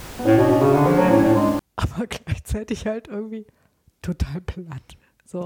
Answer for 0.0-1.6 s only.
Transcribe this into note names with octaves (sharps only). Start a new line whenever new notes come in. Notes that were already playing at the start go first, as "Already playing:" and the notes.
B3
A2 C#4
B2 D4
B2 C#4
C#3 C#4
D3 D4
F3 C#4
F#3 A3
D4
A2 C#4
A2 D4
G#3